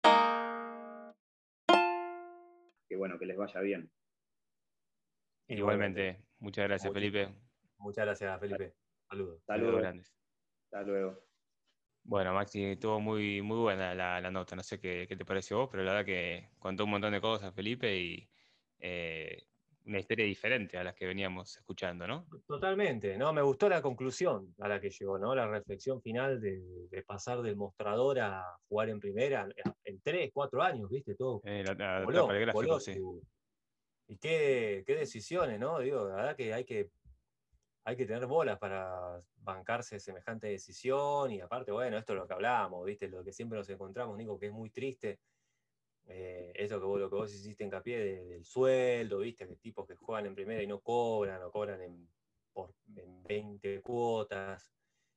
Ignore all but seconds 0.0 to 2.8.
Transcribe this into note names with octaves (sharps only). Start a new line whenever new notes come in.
G#3 A#3 D#4 A#4
F4 A5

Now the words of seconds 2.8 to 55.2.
bueno, que les vaya bien. Igualmente, muchas gracias, Felipe. Muchas gracias, Felipe. Saludos. Saludos grandes. Hasta luego. Bueno, Maxi, estuvo muy, muy buena la, nota. No sé qué, te pareció vos, pero la verdad que contó un montón de cosas, Felipe, y eh, una historia diferente a las que veníamos escuchando, ¿no? Totalmente, ¿no? Me gustó la conclusión a la que llegó, ¿no? La reflexión final de, pasar del mostrador a jugar en primera en tres, cuatro años, ¿viste? Todo. Eh, la, sí. Y qué, decisiones, ¿no? Digo, la verdad que hay que hay que tener bolas para bancarse semejante decisión y aparte, bueno, esto es lo que hablábamos, ¿viste? Lo que siempre nos encontramos, Nico, que es muy triste eh, eso que vos, lo que vos hiciste hincapié del sueldo, viste, que tipos que juegan en primera y no cobran, o cobran en, por, 20 cuotas.